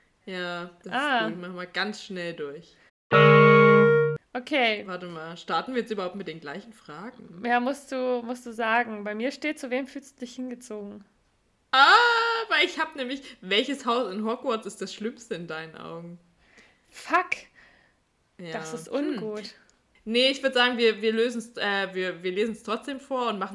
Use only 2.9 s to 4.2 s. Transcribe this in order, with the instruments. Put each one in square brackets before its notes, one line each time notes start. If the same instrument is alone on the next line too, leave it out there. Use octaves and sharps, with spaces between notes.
[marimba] D3 E6 [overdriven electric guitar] G#3 [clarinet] A#4 [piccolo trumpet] C#6